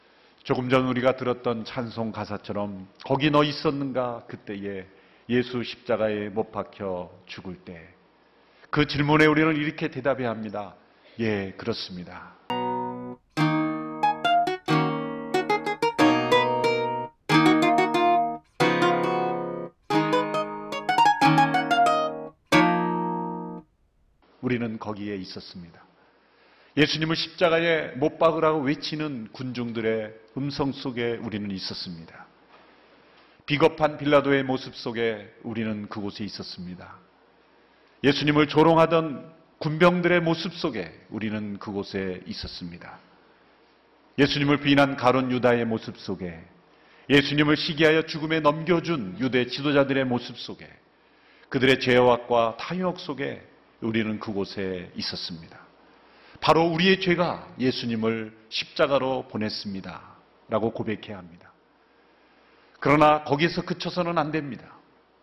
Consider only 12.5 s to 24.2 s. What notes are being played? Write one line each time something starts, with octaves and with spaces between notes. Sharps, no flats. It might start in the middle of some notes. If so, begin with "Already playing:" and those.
Already playing: B2 F#3 B3 A#5
D#3 A#3 D#4
G#5
F5
F#4
D#3 A#3 C#4 F#4
F#4
G#4
G#4
A#4
B2 A#3 D#4 C#5
B4
A#4
D#3 A#3 D#4 G#4
F#4
F4
F#4
F4
C#3 F3 B3 D#4 F#4
F4
F#4
D#3 G#3 D#4 G#4
B4
D#5
C#5
F#5
A#5
G#5
D#3 A#3 C#4 G#5
G#5
F#5
F5
D#5
F3 A#3 D#4 C#5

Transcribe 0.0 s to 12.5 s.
조금 전 우리가 들었던 찬송 가사처럼 거기 너 있었는가 그때에 예수 십자가에 못 박혀 죽을 때 그 질문에 우리는 이렇게 대답해야 합니다. 예, 그렇습니다.